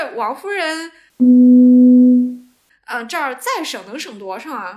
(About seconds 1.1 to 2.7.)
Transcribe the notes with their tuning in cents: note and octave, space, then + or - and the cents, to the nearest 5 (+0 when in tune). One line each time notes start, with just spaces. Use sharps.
B3 +15